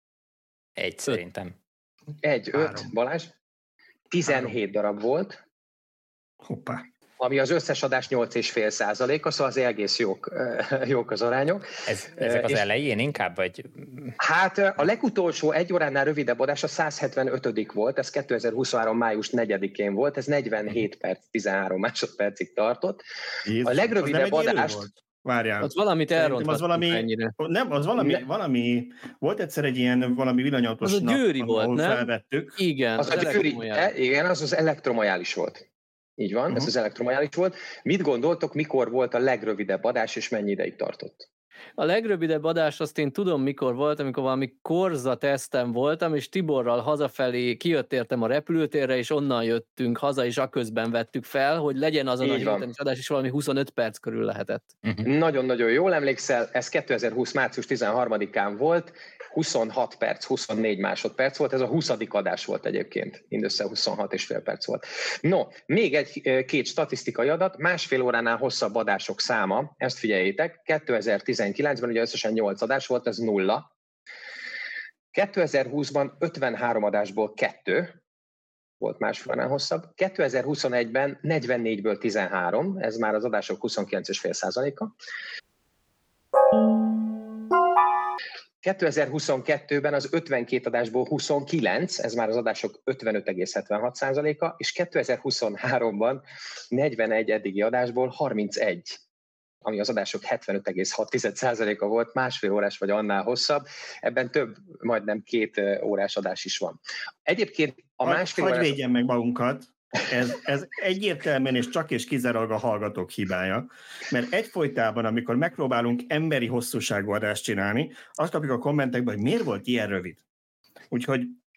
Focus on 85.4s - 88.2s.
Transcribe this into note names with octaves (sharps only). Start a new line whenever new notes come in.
C5 C#5 D#5 G5 G#5
A3
F#4 F5 C6 F6
G#5 B5 D6 D#6 A6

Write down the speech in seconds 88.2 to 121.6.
2022-ben az 52 adásból 29, ez már az adások 55,76%-a, és 2023-ban 41 eddigi adásból 31 ami az adások 75,6%-a volt, másfél órás vagy annál hosszabb, ebben több, majdnem két órás adás is van. Egyébként a másfél órás... meg magunkat, ez, ez egyértelműen és csak és kizárólag a hallgatók hibája, mert egyfolytában, amikor megpróbálunk emberi hosszúságú adást csinálni, azt kapjuk a kommentekben, hogy miért volt ilyen rövid. Úgyhogy